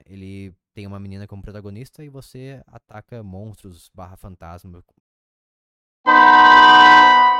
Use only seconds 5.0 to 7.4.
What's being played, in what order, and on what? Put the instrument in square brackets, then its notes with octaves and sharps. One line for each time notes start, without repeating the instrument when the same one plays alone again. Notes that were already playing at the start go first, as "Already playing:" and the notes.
[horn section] B3 F#5 B5 [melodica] D#4 C5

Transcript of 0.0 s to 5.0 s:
Ele tem uma menina como protagonista e você ataca monstros barra fantasma,